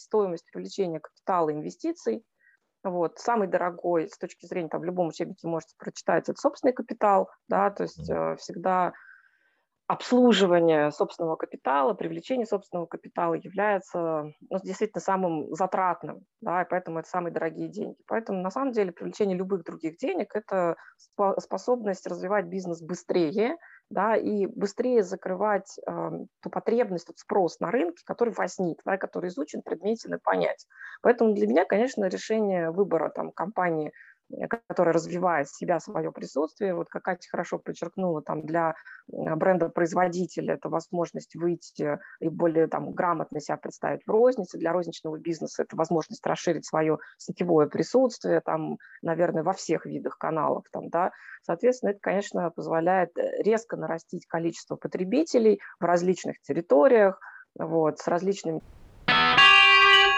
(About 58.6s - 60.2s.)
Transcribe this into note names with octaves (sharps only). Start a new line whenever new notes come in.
B3 E5
G4 C#6 G#6 F7
F#7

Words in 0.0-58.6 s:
стоимость привлечения капитала инвестиций. Вот, самый дорогой с точки зрения, там, в любом учебнике можете прочитать, это собственный капитал, да, то есть э, всегда обслуживание собственного капитала, привлечение собственного капитала является ну, действительно самым затратным, да, и поэтому это самые дорогие деньги. Поэтому на самом деле привлечение любых других денег– это способность развивать бизнес быстрее, да, и быстрее закрывать э, ту потребность, тот спрос на рынке, который возник, да, который изучен, предметен и понять. Поэтому для меня, конечно, решение выбора там, компании которая развивает себя, свое присутствие. Вот как Катя хорошо подчеркнула, там для бренда-производителя это возможность выйти и более там, грамотно себя представить в рознице. Для розничного бизнеса это возможность расширить свое сетевое присутствие, там, наверное, во всех видах каналов. Там, да. Соответственно, это, конечно, позволяет резко нарастить количество потребителей в различных территориях, вот, с различными